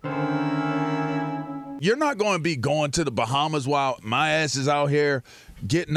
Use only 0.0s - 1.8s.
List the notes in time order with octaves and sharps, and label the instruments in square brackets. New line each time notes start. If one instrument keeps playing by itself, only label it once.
[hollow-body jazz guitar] D3 C5 [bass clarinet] D#3 [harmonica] A#3 E4 E6 [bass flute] C#4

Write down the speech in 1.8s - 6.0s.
you're not going to be going to the Bahamas while my ass is out here getting